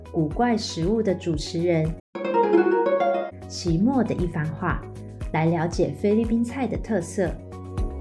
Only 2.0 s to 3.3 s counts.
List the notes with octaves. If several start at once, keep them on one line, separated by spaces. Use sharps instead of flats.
C#5
C5
A#4
G#4
F4
F#4
A#4
C#5
F5
D#5